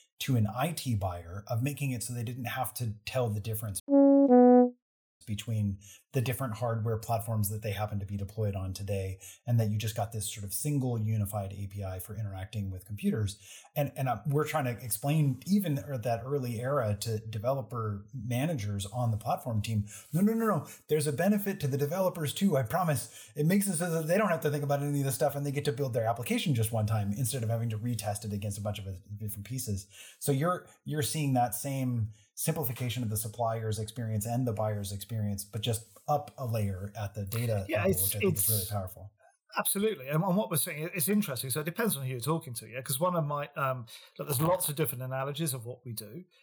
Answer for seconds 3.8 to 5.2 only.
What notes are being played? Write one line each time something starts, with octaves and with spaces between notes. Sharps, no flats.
C#4
B3